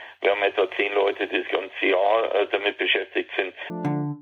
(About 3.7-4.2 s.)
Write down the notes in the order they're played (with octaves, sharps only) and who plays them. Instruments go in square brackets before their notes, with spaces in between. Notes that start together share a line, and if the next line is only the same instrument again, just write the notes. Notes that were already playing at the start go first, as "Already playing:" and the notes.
Already playing: [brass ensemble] F3 A3 D4
[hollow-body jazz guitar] D3